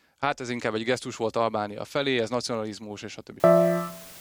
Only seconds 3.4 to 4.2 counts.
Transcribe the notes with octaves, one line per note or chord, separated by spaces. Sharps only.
F3 D5 E5